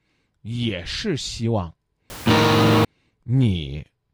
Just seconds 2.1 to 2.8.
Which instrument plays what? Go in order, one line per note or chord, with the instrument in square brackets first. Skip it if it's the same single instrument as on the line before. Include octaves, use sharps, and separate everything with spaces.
[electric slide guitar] A2 A3 D#4 A#4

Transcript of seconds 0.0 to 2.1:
也是希望